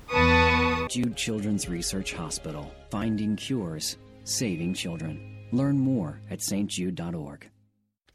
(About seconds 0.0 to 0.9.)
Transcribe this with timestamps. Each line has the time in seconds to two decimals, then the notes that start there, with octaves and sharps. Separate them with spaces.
0.13 E2 B3 B4 A5 C#6 D#6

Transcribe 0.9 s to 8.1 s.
Jude Children's Research Hospital, finding cures, saving children. Learn more at stjude.org.